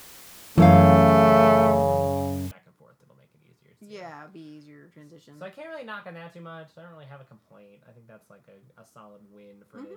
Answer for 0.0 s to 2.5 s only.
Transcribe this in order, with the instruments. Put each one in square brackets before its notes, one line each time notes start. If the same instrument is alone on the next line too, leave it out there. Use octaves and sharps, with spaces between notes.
[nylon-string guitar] F#2 C#4 F5 [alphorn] C#3 [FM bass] E3 [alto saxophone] A3